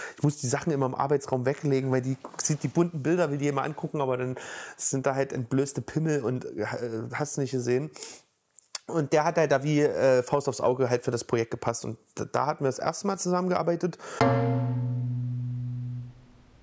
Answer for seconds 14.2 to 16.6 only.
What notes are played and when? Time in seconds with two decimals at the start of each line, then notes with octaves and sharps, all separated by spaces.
14.21 B2 A#3 C4 C#5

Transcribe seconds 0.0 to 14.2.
ich muss die Sachen immer im Arbeitsraum weglegen, weil die sieht die bunten Bilder, will die immer angucken, aber dann sind da halt entblößte Pimmel und äh, hast nicht gesehen. Und der hat halt da wie äh, Faust aufs Auge halt für das Projekt gepasst. Und da, da hatten wir das erste Mal zusammengearbeitet.